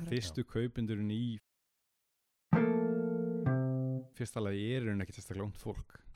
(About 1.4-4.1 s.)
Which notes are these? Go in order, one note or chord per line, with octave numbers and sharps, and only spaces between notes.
F3 A3 A#3 A4
C3